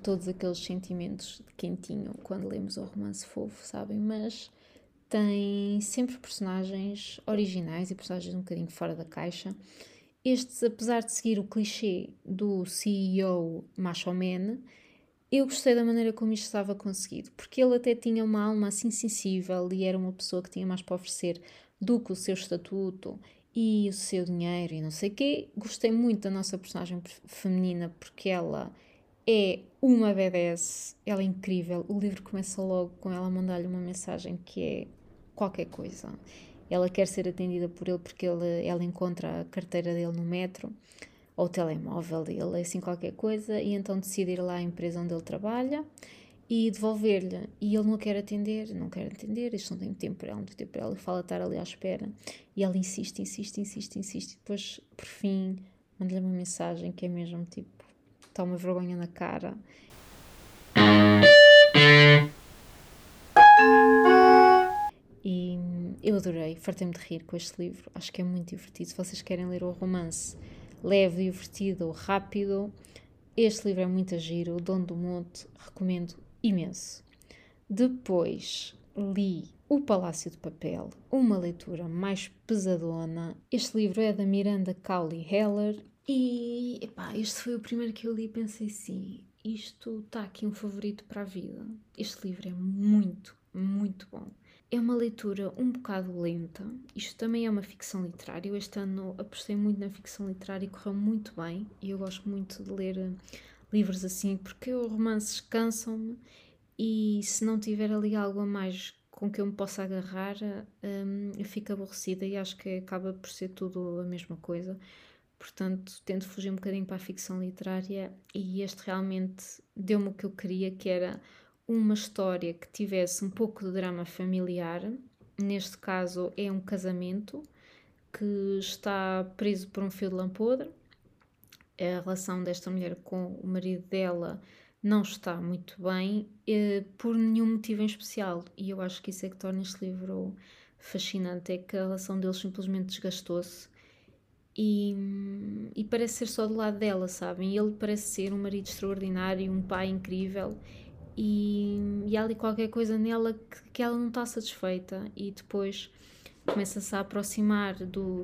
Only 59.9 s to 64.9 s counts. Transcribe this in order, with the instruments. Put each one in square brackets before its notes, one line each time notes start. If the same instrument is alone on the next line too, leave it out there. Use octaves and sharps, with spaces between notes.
[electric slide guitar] G#2
D5
D3
[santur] G#5
[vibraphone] C4 A4
[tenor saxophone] F#4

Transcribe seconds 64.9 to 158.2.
E eu adorei, fartei-me de rir com este livro, acho que é muito divertido. Se vocês querem ler o romance leve, divertido, rápido, este livro é muito giro, O Dono do Monte, recomendo imenso. Depois li O Palácio de Papel, uma leitura mais pesadona. Este livro é da Miranda Cowley Heller e epá, este foi o primeiro que eu li e pensei assim, isto está aqui um favorito para a vida. Este livro é muito, muito bom. É uma leitura um bocado lenta. Isto também é uma ficção literária. Eu este ano apostei muito na ficção literária e correu muito bem. E eu gosto muito de ler eh, livros assim, porque os romances cansam-me e se não tiver ali algo a mais com que eu me possa agarrar, um, eu fico aborrecida e acho que acaba por ser tudo a mesma coisa. Portanto, tento fugir um bocadinho para a ficção literária e este realmente deu-me o que eu queria, que era uma história que tivesse um pouco de drama familiar. Neste caso, é um casamento que está preso por um fio de lã podre. A relação desta mulher com o marido dela não está muito bem, eh, por nenhum motivo em especial. E eu acho que isso é que torna este livro fascinante: é que a relação deles simplesmente desgastou-se. E, e, parece ser só do lado dela, sabem? Ele parece ser um marido extraordinário, um pai incrível, e, e há ali qualquer coisa nela que, que ela não está satisfeita. E depois começa-se a aproximar do,